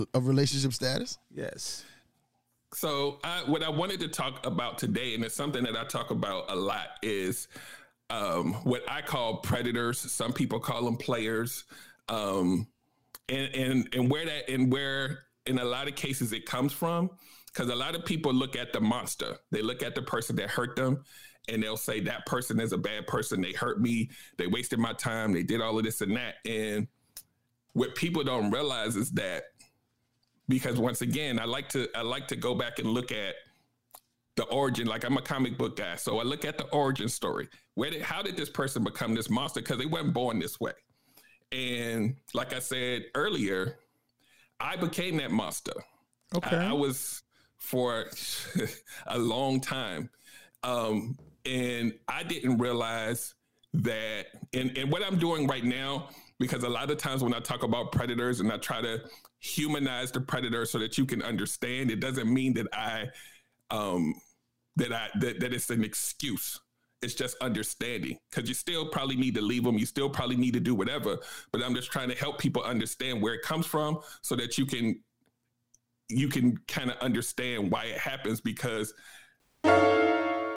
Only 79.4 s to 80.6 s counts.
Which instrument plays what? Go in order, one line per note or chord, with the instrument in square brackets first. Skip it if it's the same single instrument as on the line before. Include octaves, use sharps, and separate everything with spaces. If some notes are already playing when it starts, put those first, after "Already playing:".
[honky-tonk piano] D#4 E4 A4 C#5 F5